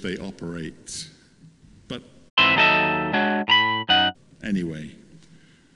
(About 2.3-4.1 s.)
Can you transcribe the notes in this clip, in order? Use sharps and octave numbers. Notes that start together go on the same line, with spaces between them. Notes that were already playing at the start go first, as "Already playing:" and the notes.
G#2 E3 C4 B4 E5 C6
D#2 F#3 D#4 A4 D#5 E5
G#3 D4 F#4 C#5
A2 A#5 B5
F#2 D#4 F#5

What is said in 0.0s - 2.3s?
they operate. But